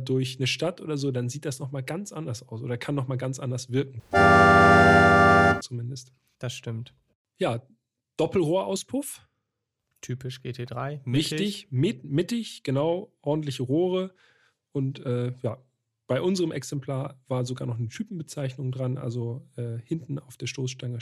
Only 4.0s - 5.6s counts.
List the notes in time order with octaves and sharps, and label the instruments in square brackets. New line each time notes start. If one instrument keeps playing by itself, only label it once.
[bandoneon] E2 G2 G4 D5 F5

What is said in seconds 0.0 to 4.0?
durch eine Stadt oder so, dann sieht das nochmal ganz anders aus oder kann nochmal ganz anders wirken